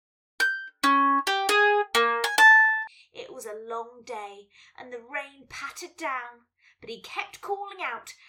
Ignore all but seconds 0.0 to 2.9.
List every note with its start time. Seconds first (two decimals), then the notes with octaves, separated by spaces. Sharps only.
0.40 G6
0.84 C#4
1.27 G4
1.49 G#4
1.95 A#3
2.24 G#5
2.38 A5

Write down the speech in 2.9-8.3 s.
It was a long day, and the rain pattered down, but he kept calling out,